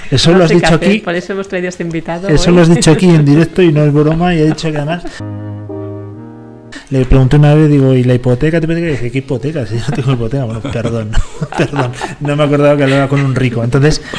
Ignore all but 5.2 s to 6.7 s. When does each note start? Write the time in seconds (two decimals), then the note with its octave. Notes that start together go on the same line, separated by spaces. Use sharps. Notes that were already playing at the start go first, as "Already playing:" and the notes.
Already playing: G#2 C4 D#4
5.69 G#2 D#4 G4
6.16 A#2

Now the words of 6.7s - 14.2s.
le pregunté una vez, digo, ¿y la hipoteca? Te dije, ¿qué hipoteca? Si yo no tengo hipoteca. Bueno, perdón, perdón. No me acordaba que hablaba con un rico. Entonces,